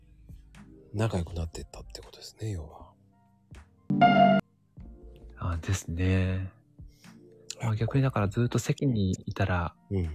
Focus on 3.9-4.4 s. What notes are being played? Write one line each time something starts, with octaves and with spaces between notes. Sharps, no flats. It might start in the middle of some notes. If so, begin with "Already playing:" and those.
Already playing: D3 G3 A#3 D4
F5
E5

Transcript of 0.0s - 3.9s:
仲良くなってったってことですね、要は。